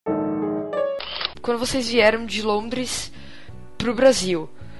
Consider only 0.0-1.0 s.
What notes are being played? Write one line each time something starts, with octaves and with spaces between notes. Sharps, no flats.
A#1 G#2 D#3 A4
G#4
D5
C#5